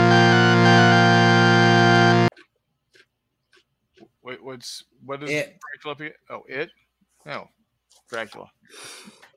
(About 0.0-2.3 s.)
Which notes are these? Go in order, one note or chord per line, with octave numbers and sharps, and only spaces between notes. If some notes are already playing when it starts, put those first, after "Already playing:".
Already playing: A#2 F3
G5
F#5
G5
F#5
G5